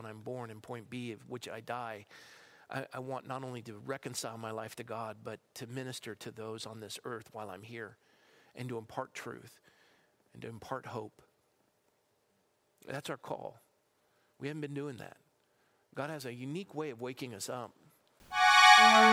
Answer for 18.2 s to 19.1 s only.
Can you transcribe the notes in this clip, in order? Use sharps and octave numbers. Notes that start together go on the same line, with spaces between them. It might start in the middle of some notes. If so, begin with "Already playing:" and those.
F#5 G#5 C#6 D6 F#6 A#6
A3